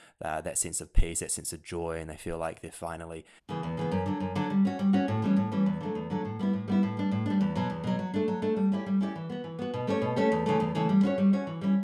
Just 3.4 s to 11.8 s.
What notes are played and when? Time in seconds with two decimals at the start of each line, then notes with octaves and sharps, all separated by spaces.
3.49 C#3 E3 B3
3.63 E2
3.77 C#3 E3 B3
3.91 F#2
4.06 D3 F#3
4.20 F#2
4.35 D3 F#3
4.50 G3
4.65 C#4 F#4
4.79 G3
4.93 C#4 F#4
5.08 A2
5.22 E3 G3 C#4
5.36 A2
5.52 E3 G3 C#4
5.66 E2
5.81 D3 F#3 A3
5.95 E2
6.10 D3 F#3 A3
6.25 A2
6.39 G3 B3 E4
6.53 A2
6.68 G3 B3 E4
6.83 A2
6.97 G3 D4
7.11 A2
7.26 G3 D4
7.41 E2
7.55 B2 F#3
7.70 E2
7.84 B2 F#3
7.99 F#3
8.14 A3 D4
8.28 F#3
8.42 A3 D4
8.57 G3
8.72 C#4 E4 G4 D5
8.86 G3
9.01 C#4 E4 G4 D5
9.16 E3
9.29 B3 F#4
9.44 E3
9.59 B3 F#4
9.74 B2
9.87 A3 C#4 G4 C#5
10.02 B2
10.16 A3 C#4 G4 C#5
10.32 E2
10.46 C#3 E3 A3
10.60 E2
10.75 C#3 E3 A3
10.89 G3
11.03 C#4 F#4 C#5
11.18 G3
11.33 C#4 F#4 C#5
11.47 E3
11.61 G3 C#4 E4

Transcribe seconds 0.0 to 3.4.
uh, that sense of peace that sense of joy and they feel like they're finally